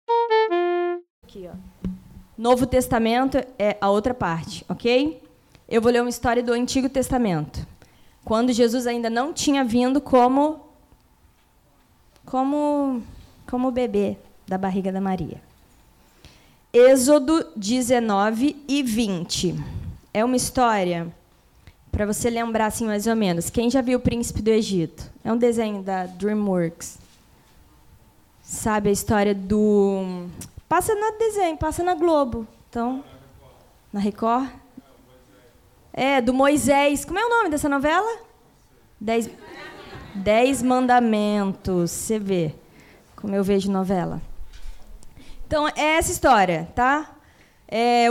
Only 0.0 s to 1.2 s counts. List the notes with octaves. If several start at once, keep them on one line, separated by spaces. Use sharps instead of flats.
A#4
A4
F4